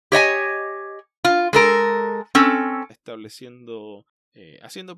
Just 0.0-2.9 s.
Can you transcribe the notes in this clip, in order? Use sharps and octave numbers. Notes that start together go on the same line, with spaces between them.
G4 C#5 D#5 G#5
F4
G#3 A4 A#4
C4 C#4 A4